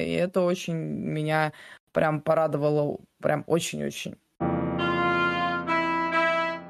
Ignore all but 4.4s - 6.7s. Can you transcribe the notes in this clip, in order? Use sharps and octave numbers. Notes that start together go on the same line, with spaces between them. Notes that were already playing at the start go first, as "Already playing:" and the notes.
Already playing: F2 C#3 E3 G3 A#3
F4
E4
E4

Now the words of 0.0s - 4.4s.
И это очень меня прям порадовало, прям очень-очень